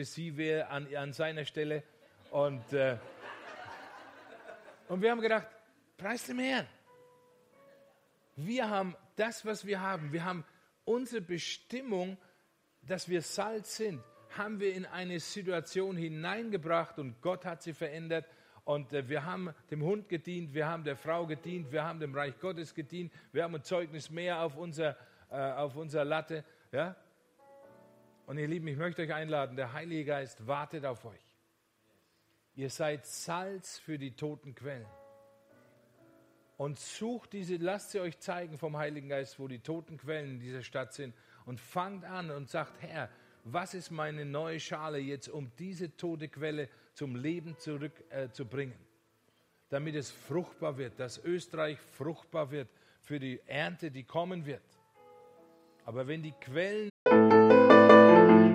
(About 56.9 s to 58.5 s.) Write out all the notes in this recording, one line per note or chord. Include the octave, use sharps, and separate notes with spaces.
B4
A2 A4
A2 A4
C4 B4
A2 B4 D5
A2 B4 D5
F3
A4
A2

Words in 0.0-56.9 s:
sie wäre an, an seiner Stelle. Und, äh, und wir haben gedacht, Preis dem Herrn. Wir haben das, was wir haben. Wir haben unsere Bestimmung, dass wir Salz sind, haben wir in eine Situation hineingebracht und Gott hat sie verändert. Und äh, wir haben dem Hund gedient, wir haben der Frau gedient, wir haben dem Reich Gottes gedient, wir haben ein Zeugnis mehr auf unserer, äh, auf unserer Latte. Ja? Und ihr Lieben, ich möchte euch einladen, der Heilige Geist wartet auf euch. Ihr seid Salz für die toten Quellen und sucht diese, lasst sie euch zeigen vom Heiligen Geist, wo die toten Quellen in dieser Stadt sind und fangt an und sagt, Herr, was ist meine neue Schale jetzt, um diese tote Quelle zum Leben zurückzubringen, äh, damit es fruchtbar wird, dass Österreich fruchtbar wird für die Ernte, die kommen wird. Aber wenn die Quellen